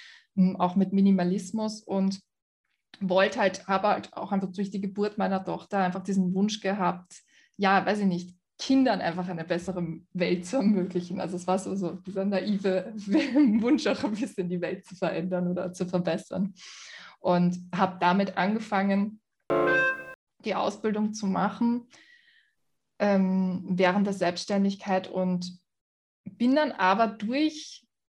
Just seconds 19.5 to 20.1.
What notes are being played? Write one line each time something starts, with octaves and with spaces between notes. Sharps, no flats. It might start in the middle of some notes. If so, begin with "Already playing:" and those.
Already playing: D3 F3 A3 C#4
C5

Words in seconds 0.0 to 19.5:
auch mit Minimalismus und wollte halt, habe halt auch einfach durch die Geburt meiner Tochter einfach diesen Wunsch gehabt, ja, weiß ich nicht, Kindern einfach eine bessere Welt zu ermöglichen. Also es war so, so dieser naive Wunsch, auch ein bisschen die Welt zu verändern oder zu verbessern. Und habe damit angefangen,